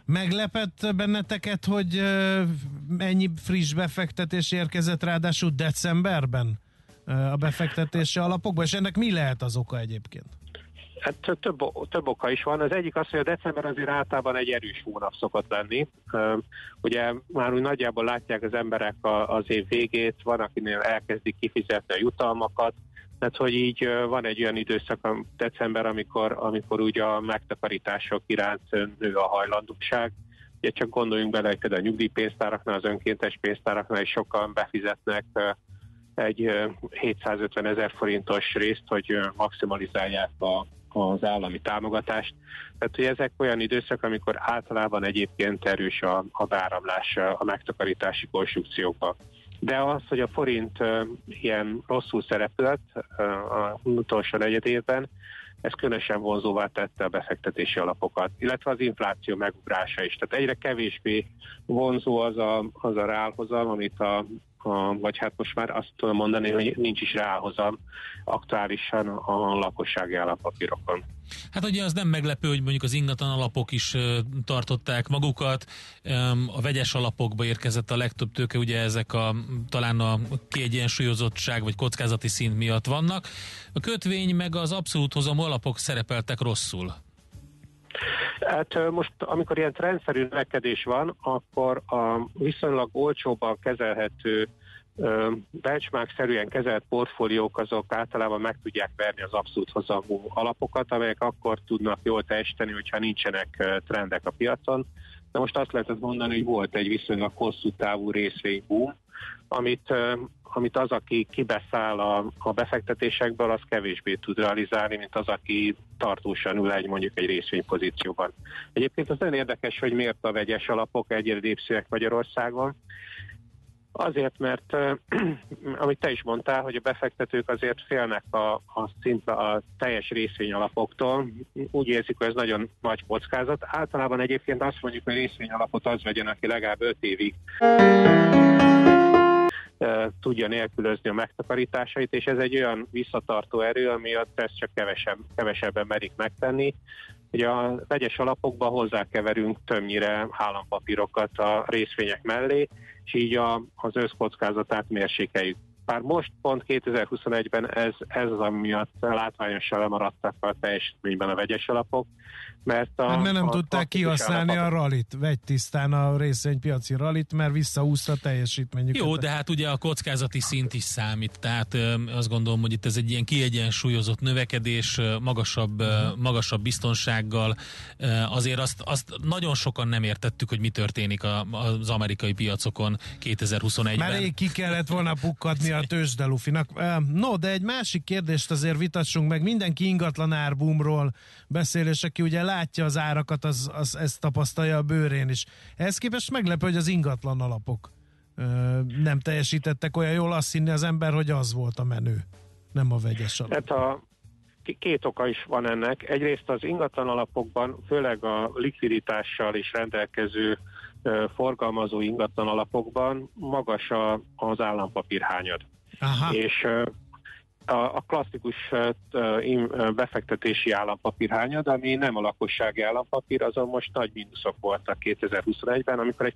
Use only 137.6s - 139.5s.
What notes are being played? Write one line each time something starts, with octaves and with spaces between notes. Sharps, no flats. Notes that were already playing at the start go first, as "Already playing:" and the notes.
Already playing: A#3 G#4
G3
E3
C#4
C#4
F4
F4